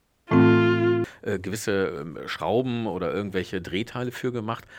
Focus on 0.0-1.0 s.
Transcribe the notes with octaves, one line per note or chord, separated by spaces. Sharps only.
A2 E3 A3 C4 F4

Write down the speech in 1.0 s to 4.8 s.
äh, gewisse äh, Schrauben oder irgendwelche Drehteile für gemacht.